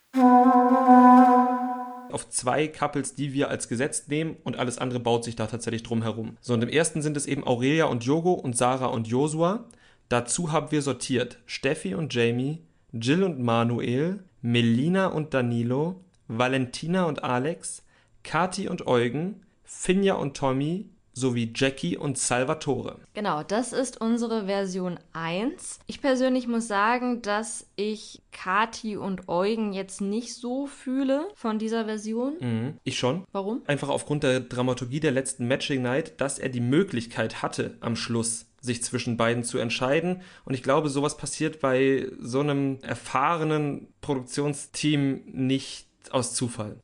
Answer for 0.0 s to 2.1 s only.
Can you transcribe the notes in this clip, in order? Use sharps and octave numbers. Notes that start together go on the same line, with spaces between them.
C4
B3
C4
B3
C4
B3
C4
B3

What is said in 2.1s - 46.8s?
auf zwei Couples, die wir als Gesetz nehmen und alles andere baut sich da tatsächlich drum herum. So, und im ersten sind es eben Aurelia und Yogo und Sarah und Josua. Dazu haben wir sortiert Steffi und Jamie, Jill und Manuel, Melina und Danilo, Valentina und Alex, Kati und Eugen, Finja und Tommy, sowie Jackie und Salvatore. Genau, das ist unsere Version 1. Ich persönlich muss sagen, dass ich Kati und Eugen jetzt nicht so fühle von dieser Version. Mhm, ich schon. Warum? Einfach aufgrund der Dramaturgie der letzten Matching Night, dass er die Möglichkeit hatte, am Schluss sich zwischen beiden zu entscheiden. Und ich glaube, sowas passiert bei so einem erfahrenen Produktionsteam nicht aus Zufall.